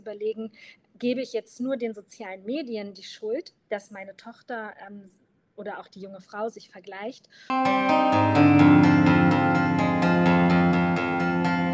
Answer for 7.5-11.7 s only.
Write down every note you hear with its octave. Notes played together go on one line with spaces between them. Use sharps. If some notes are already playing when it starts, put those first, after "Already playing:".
Already playing: C4
G3
D#4
G#2
D3
F2
F3
F2
F2
F3
G#3
F3
F2
F2
F2
F2
F3
F3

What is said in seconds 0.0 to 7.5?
überlegen, gebe ich jetzt nur den sozialen Medien die Schuld, dass meine Tochter ähm, oder auch die junge Frau sich vergleicht?